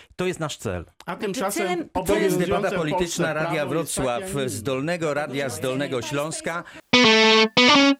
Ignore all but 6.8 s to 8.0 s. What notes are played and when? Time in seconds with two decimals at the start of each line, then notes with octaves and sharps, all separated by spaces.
6.94 B3
7.05 A3
7.57 B3
7.68 D4
7.75 C#4